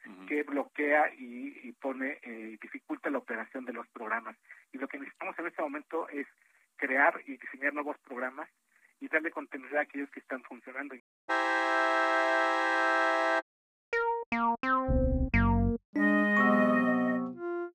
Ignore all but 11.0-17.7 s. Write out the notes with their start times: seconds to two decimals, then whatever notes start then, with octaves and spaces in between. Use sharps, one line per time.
11.29 E4 G4 C5 E5 G#5 A#5
13.93 A#4
14.32 A#3
14.63 C4
14.88 D1 B1 B3
15.34 F#1 F#2 A#3
15.96 G#3 D4 D#5
16.37 C3 F#3 B3 C#6 E6
17.36 F4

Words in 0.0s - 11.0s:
que bloquea y, pone, eh, dificulta la operación de los programas. Y lo que necesitamos en este momento es crear y diseñar nuevos programas y darle continuidad a aquellos que están funcionando y